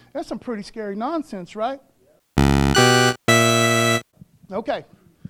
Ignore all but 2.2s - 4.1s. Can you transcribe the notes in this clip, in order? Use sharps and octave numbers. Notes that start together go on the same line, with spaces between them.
C#2
B2 G4 F#6
A#2 E5 B6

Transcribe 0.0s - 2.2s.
That's some pretty scary nonsense, right?